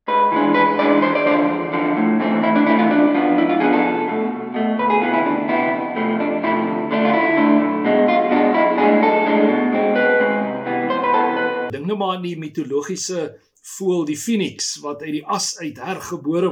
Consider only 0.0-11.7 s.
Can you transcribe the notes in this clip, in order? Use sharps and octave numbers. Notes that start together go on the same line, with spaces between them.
G#2 B4
E3 G#3 D4
G#2 B4
E3 G#3 D4 D5
E2 C5
D5
D3 F3 C5
E2
D3 F3
A2
E3 A3 C4
A2 E4
D4
E3 A3 C4 E4
F4
G#2 D4
F3 B3 D4
G#2 E4
F4
F3 B3 D4 G#4
A4
C2
B2 A3
C2
B2 A3
D2 B4
G#4
C3 E3 B3 F4
E4
D2 D4
C3 E3 B3 E4
F2
C3 F3 A3
F2 D4
C3 F3 A3 E4
D2
D3 A3 D4
F4
D2 E4
D3 A3 D4
B1
B2 G#3
B1 F4
B2 G#3 D4
B1 E4
A2 G#3 D4 G#4
B1 A4
A2 G#3 D4
B2
G#3 C4
B2 B4
G#3 C4
C2
C3 E3 B3
C2 C5
B4
C3 E3 B3 A4
B2 B4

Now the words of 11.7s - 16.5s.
Dink nou maar aan die mitologiese voel die Phoenix wat uit die as uit hergebore